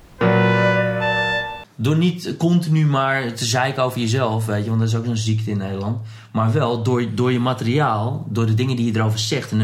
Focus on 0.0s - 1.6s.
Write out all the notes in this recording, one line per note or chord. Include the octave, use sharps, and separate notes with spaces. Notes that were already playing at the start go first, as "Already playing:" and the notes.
A#2 F#3 B4 D5
A5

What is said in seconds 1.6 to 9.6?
Door niet continu maar te zeiken over jezelf, weet je, want dat is ook zo'n ziekte in Nederland. Maar wel door, door je materiaal, door de dingen die je erover zegt en de